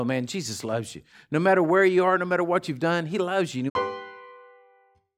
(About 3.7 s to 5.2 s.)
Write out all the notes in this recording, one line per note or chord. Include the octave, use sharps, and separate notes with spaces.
G4 B4 C6